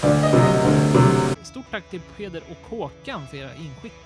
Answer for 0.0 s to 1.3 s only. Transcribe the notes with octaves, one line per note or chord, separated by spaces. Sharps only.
D2 D5
D#5
C3 F#3
D#5
D2
C3 F#3